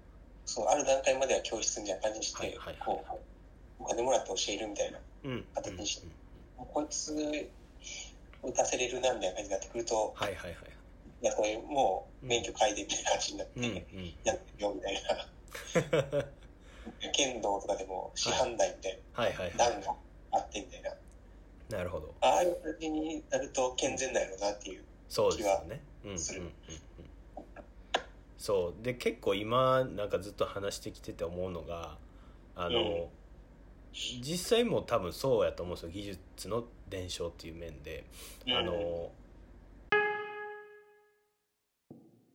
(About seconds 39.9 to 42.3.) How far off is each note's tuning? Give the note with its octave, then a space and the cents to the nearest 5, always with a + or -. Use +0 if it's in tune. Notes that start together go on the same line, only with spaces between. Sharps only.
G#4 +10